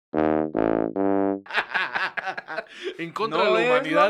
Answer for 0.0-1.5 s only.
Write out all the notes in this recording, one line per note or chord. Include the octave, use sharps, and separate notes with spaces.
D#2
A1
G2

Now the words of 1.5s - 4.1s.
En contra no de la es humanidad.